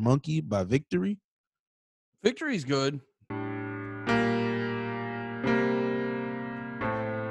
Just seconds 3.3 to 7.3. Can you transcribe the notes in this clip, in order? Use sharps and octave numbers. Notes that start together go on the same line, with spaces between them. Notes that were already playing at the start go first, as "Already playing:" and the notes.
Already playing: A2 G3 D4
A#2 G3 A#3
C3 G3 A#3
A2 A3 C4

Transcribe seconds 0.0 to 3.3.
Monkey by Victory. Victory's good.